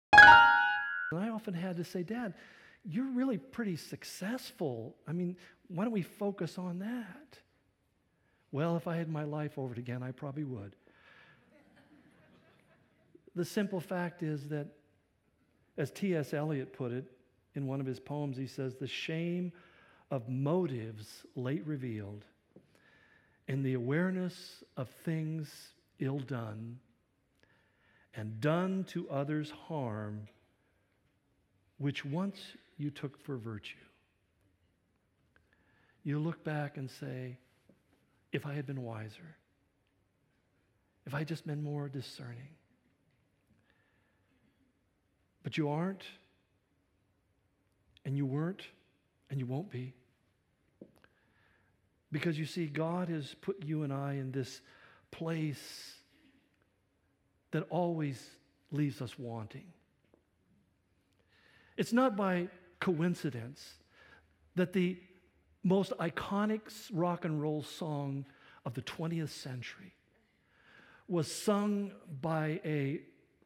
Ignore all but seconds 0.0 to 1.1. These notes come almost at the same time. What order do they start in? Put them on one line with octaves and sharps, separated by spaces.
G#5 G#6 F#6 A#5 F6